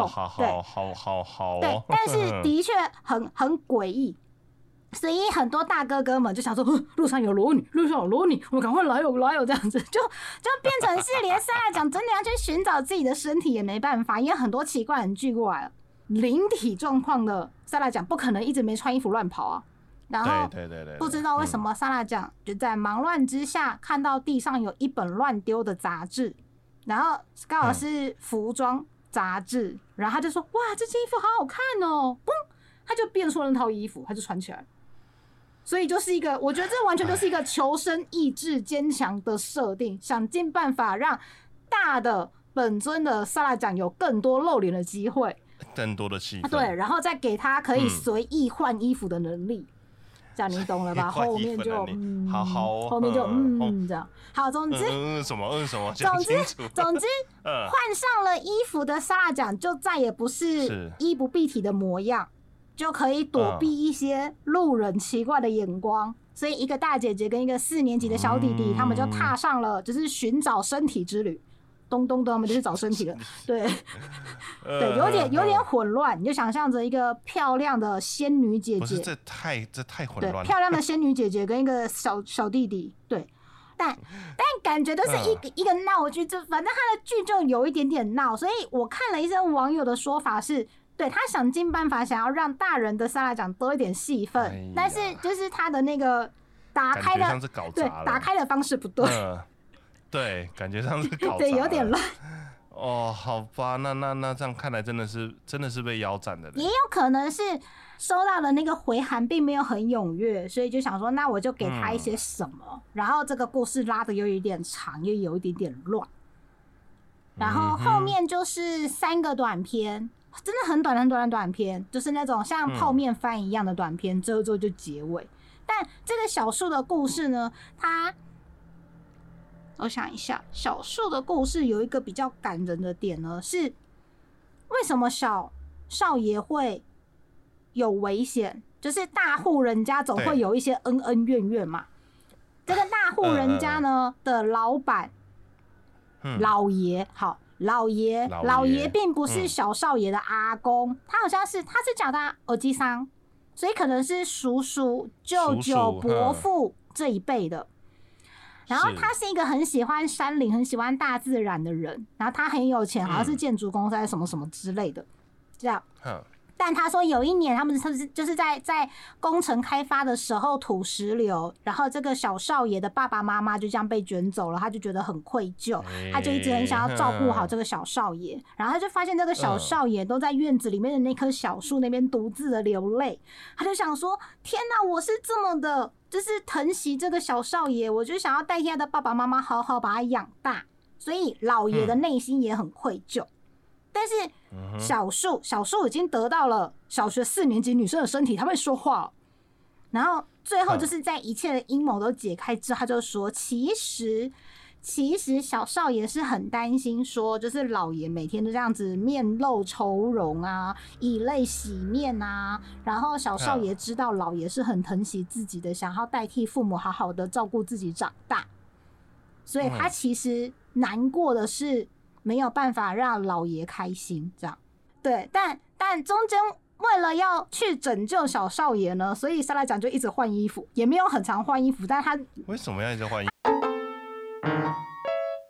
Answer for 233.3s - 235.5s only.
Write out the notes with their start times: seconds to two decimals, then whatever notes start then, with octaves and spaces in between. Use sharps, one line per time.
233.45 B3 C#4 A4 A#5 B5
233.62 B3 C4 A4 C5
234.43 A1 D3 D#3
234.65 A#5 C#6
235.05 C#5 E5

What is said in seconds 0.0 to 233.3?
哦，好对好好好好对哦，，但是的确很很诡异，所以很多大哥哥们就想说，哼 路上有裸女，路上有裸女，我们赶快来有来哦这样子，就就变成是连萨拉讲真的要去寻找自己的身体也没办法，因为很多奇怪人聚过来了，灵体状况的萨拉讲不可能一直没穿衣服乱跑啊，然后对对对对，不知道为什么，么萨拉讲就在忙乱之下看到地上有一本乱丢的杂志，然后刚好是服装杂志，然后他就说：“哇，这件衣服好好看哦！”嘣，他就变出了那套衣服，他就穿起来了。所以就是一个，我觉得这完全就是一个求生意志坚强的设定，想尽办法让大的本尊的萨拉酱有更多露脸的机会。更多的气氛，啊对，然后再给他可以嗯随意换衣服的能力，这样你懂了吧？后面就嗯，好好哦。后面就嗯嗯这样。好，总之嗯嗯什么？嗯什么，讲总之总之，嗯，换上了衣服的萨拉奖就再也不是是。衣不蔽体的模样，就可以躲避一些路人奇怪的眼光。所以，一个大姐姐跟一个四年级的小弟弟，嗯他们就踏上了就是寻找身体之旅。咚咚咚，他们就去找身体了。对，对，有点有点混乱。你就想象着一个漂亮的仙女姐姐，这太这太混，乱了。漂亮的仙女姐姐跟一个小小弟弟，对，但但感觉都是一一个闹剧，就反正他的剧就有一点点闹，所以我看了一些网友的说法是。对他想尽办法想要让大人的沙拉奖多一点戏份，哎呀但是就是他的那个打开的感觉像是搞对砸了，打开的方式不对，嗯，对，感觉像是搞 砸对有点了乱，哦，好吧，那那那这样看来真的是真的是被腰斩的嘞也有可能是收到的那个回函并没有很踊跃，所以就想说，那我就给他一些什么，然后这个故事拉的又有一点长，又有一点点乱，然后后面就是三个短片，真的很短很短的短片，就是那种像泡面番一样的短片，之后之后就结尾。但这个小树的故事呢，它我想一下，小树的故事有一个比较感人的点呢，是为什么小少爷会有危险？就是大户人家总会有一些恩恩怨怨嘛。这个大户人家呢的老板嗯老爷，好，老爷，老老爷爷并不是嗯。小少爷的阿公，他好像是他是叫他耳机桑，所以可能是叔叔、舅舅、伯嗯。父这一辈的。然后他是一个很喜欢山林、很喜欢大自然的人，然后他很有钱，好像是嗯建筑公司还是什么什么之类的，这样。哼但他说有一年他们是就是在在工程开发的时候土石流，然后这个小少爷的爸爸妈妈就这样被卷走了，他就觉得很愧疚，他就一直很想要照顾好这个小少爷，然后他就发现这个小少爷都在院子里面的那棵小树那边独自的流泪，他就想说：天哪，我是这么的，就是疼惜这个小少爷，我就想要代替他的爸爸妈妈好好把他养大，所以老爷的内心也很愧疚。但是小树小树已经得到了小学四年级女生的身体，她会说话。然后最后就是在一切的阴谋都解开之后，他就说：“其实，其实小少爷是很担心，说就是老爷每天都这样子面露愁容啊，以泪洗面啊。然后小少爷知道老爷是很疼惜自己的，想要代替父母好好的照顾自己长大，所以他其实难过的是。”没有办法让老爷开心，这样对，但但中间为了要去拯救小少爷呢，所以莎拉讲就一直换衣服，也没有很常换衣服，但他为什么要一直换衣服？